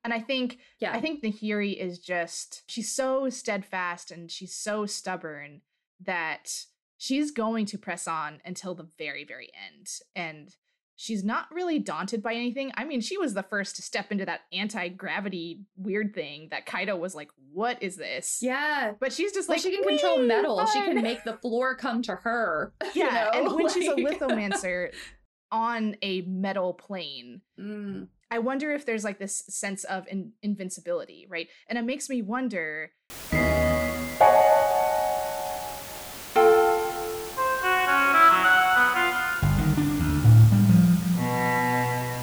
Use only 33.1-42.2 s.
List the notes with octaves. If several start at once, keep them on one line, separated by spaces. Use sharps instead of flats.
D#2 E3 B3 C#4 D#5 B6 C7
C#5 D#5 F#5 G#5 A5
F4 A4 G5
C5
F#4
C#4
E4
F#3
F#5
B3
F4
G1
D#3
D4
D2
A2
G3
F3
B2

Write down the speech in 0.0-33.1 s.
And I think Yeah. I think Nahiri is just she's so steadfast and she's so stubborn that she's going to press on until the very, very end. And she's not really daunted by anything. I mean, she was the first to step into that anti-gravity weird thing that Kaito was like, "What is this?" yeah. But she's just Like like she can control "Whee, metal. She can make the floor come to her. you Yeah, know? and when she's a Like- lithomancer on a metal plane, Mm. I wonder if there's like this sense of in- invincibility, right? And it makes me wonder